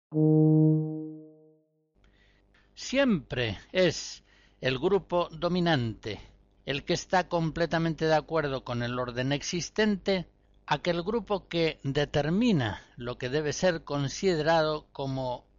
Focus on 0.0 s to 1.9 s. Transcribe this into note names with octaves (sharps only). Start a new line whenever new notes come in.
D#3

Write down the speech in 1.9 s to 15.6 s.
Siempre es el grupo dominante el que está completamente de acuerdo con el orden existente, aquel grupo que determina lo que debe ser considerado como